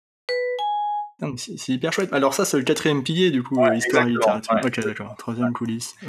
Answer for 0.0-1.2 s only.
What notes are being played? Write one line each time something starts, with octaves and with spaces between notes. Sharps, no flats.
B4
G#5